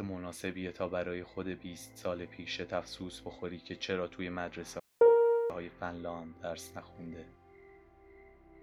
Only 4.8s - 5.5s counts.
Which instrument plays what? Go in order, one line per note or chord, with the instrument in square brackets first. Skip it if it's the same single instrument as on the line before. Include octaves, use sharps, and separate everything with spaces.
[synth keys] A#4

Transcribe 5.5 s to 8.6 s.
های فنلاند درس نخونده.